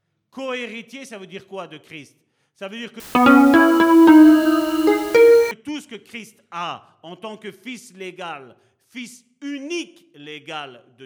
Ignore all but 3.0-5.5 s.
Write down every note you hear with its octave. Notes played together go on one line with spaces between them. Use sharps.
B3
C#4
E4
E4
D#4
G#4
A#4